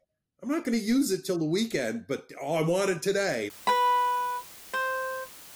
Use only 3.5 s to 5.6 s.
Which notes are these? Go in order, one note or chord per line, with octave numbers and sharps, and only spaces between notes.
B4 B5
C5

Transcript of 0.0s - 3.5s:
I'm not going to use it till the weekend, but oh, I want it today.